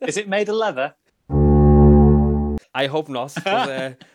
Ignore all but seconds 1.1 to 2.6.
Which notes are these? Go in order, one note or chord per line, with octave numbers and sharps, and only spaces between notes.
D2 D3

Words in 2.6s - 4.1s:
I hope not. 'cause, uh,